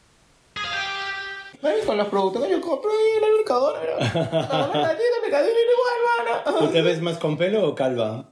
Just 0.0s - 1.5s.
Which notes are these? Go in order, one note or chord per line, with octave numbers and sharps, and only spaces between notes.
G#4
F5
G4